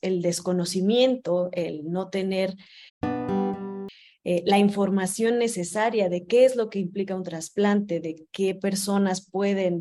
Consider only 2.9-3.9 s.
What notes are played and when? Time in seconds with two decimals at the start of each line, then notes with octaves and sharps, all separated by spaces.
3.03 B2 B3 D4
3.29 G3
3.53 G3